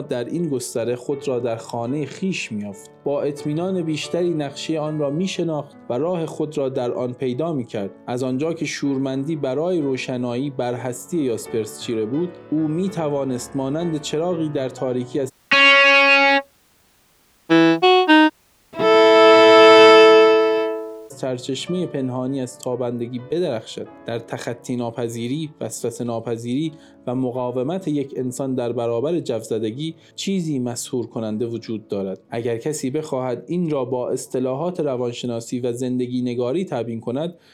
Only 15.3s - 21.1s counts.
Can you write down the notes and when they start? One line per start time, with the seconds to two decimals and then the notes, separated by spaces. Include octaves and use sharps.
15.53 C#4
17.50 E3
17.83 F#4
18.08 D#4
18.78 E4 A4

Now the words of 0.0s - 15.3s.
در این گستره خود را در خانه خیش میافت با اطمینان بیشتری نقشه آن را می شناخت و راه خود را در آن پیدا می کرد از آنجا که شورمندی برای روشنایی بر هستی یاسپرس چیره بود او می توانست مانند چراغی در تاریکی از